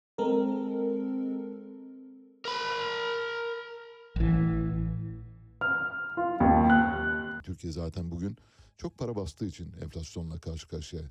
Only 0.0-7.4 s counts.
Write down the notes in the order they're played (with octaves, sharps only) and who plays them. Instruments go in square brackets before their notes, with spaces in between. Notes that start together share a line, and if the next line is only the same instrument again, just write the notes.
[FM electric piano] G#3 C4 A4 A#4
[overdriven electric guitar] A#4 B5
[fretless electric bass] A1 E3
[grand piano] F6
F4
D#2
F#6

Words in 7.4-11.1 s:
Türkiye zaten bugün çok para bastığı için enflasyonla karşı karşıya.